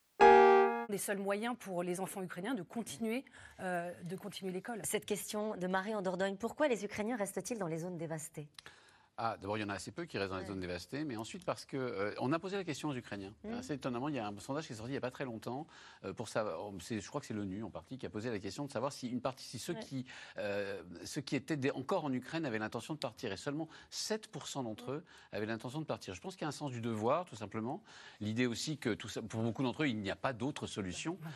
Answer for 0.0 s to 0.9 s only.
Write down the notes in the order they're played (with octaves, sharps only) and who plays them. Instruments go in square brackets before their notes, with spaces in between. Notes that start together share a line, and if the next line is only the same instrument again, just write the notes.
[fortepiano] A#3 G#5 [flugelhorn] G4